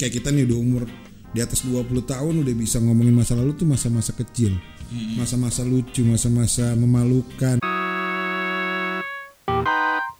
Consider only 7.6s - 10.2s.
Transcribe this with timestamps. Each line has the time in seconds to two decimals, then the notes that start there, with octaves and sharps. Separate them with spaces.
7.63 F#3 E4 C#5 D#6
9.48 E2 A#2 G4
9.66 D#4 B4 F#5 G5 A#5 C6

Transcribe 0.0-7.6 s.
Kayak kita nih udah umur di atas 20 tahun udah bisa ngomongin masa lalu tuh masa-masa kecil. Masa-masa lucu masa-masa memalukan.